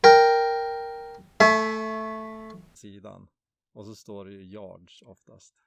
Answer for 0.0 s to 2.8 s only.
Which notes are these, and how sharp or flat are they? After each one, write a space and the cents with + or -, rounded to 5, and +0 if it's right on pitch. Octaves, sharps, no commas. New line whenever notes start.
A#4 +0 G5 +0
A3 +0 E5 +0 G#5 +45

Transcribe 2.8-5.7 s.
sidan. Och så står det ju yards oftast.